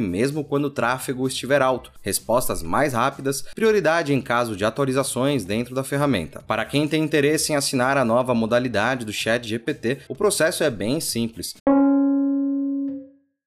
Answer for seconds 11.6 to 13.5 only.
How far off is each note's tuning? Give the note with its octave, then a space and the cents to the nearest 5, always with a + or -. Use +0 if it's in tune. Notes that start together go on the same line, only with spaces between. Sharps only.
C#4 +0 C5 +0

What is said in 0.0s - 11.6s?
mesmo quando o tráfego estiver alto, respostas mais rápidas, prioridade em caso de atualizações dentro da ferramenta. Para quem tem interesse em assinar a nova modalidade do Chat GPT, o processo é bem simples.